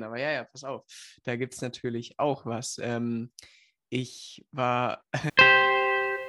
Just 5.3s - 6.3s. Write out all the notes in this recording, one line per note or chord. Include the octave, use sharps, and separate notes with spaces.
G4 C5